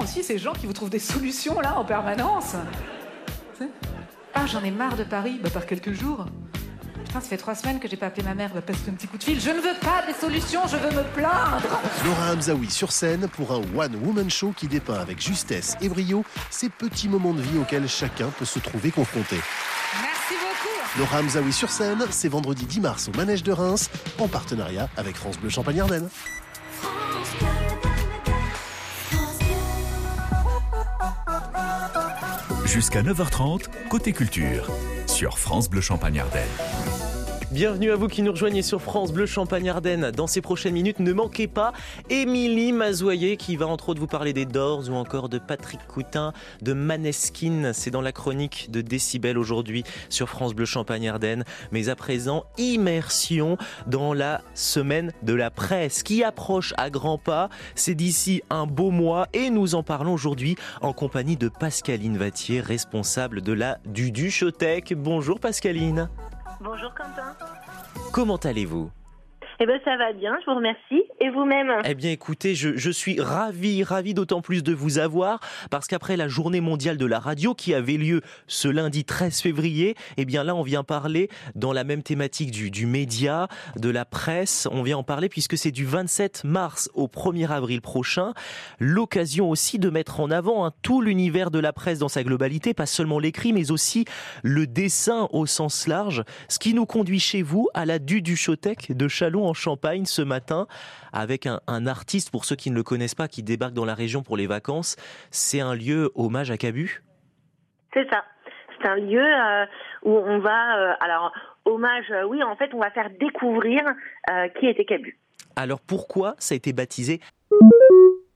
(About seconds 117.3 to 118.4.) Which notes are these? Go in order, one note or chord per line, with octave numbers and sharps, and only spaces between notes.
G#4
A3
A#4
C5
F#4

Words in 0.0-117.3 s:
aussi, ces gens qui vous trouvent des solutions là en permanence. Ah, j'en ai marre de Paris, bah par quelques jours. Putain, ça fait trois semaines que j'ai pas appelé ma mère, bah, parce qu'un petit coup de fil. Je ne veux pas des solutions, je veux me plaindre. Laura Hamzaoui sur scène pour un one-woman show qui dépeint avec justesse et brio ces petits moments de vie auxquels chacun peut se trouver confronté. Merci beaucoup. Laura Hamzaoui sur scène, c'est vendredi 10 mars au Manège de Reims, en partenariat avec France Bleu Champagne-Ardenne. Jusqu'à 9h30, côté culture, sur France Bleu Champagne Ardenne. Bienvenue à vous qui nous rejoignez sur France Bleu Champagne Ardenne. Dans ces prochaines minutes, ne manquez pas Émilie Mazoyer qui va entre autres vous parler des Doors ou encore de Patrick Coutin, de Maneskin. C'est dans la chronique de Décibel aujourd'hui sur France Bleu Champagne Ardenne. Mais à présent, immersion dans la semaine de la presse qui approche à grands pas. C'est d'ici un beau mois et nous en parlons aujourd'hui en compagnie de Pascaline Vattier, responsable de la Duduchotech. Bonjour Pascaline. Bonjour Quentin. Comment allez-vous? Eh ben ça va bien, je vous remercie. Et vous-même? Eh bien écoutez, je, je suis ravi, ravi d'autant plus de vous avoir, parce qu'après la journée mondiale de la radio qui avait lieu ce lundi 13 février, eh bien là on vient parler dans la même thématique du, du média, de la presse, on vient en parler puisque c'est du 27 mars au 1er avril prochain, l'occasion aussi de mettre en avant hein, tout l'univers de la presse dans sa globalité, pas seulement l'écrit, mais aussi le dessin au sens large, ce qui nous conduit chez vous à la Duduchotech de Chalon en Champagne ce matin avec un, un, artiste, pour ceux qui ne le connaissent pas, qui débarque dans la région pour les vacances. C'est un lieu hommage à Cabu? C'est ça. C'est un lieu euh, où on va, euh, alors hommage, euh, oui, en fait, on va faire découvrir qui était Cabu. Alors pourquoi ça a été baptisé